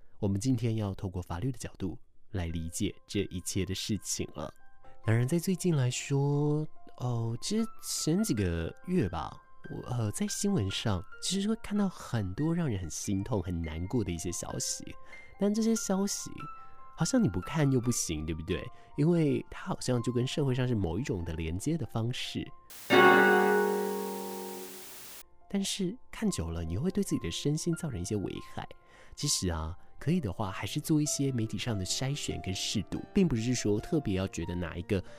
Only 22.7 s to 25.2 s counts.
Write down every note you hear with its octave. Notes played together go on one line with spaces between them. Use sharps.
G3 A#3 C#4 F#4 G#4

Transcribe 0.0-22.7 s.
我们今天要透过法律的角度来理解这一切的事情了。当然，在最近来说，哦，其实前几个月吧，我呃在新闻上其实会看到很多让人很心痛、很难过的一些消息。但这些消息好像你不看又不行，对不对？因为它好像就跟社会上是某一种的连接的方式。